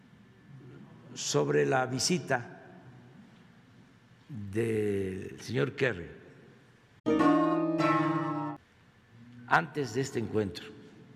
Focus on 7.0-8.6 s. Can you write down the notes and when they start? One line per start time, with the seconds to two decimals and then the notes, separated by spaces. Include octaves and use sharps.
7.06 A1 D#4 A#4 D5
7.19 E3 D4 D#4 F4 D#5
7.78 A#2 D3 E5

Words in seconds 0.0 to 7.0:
sobre la visita del señor Kerry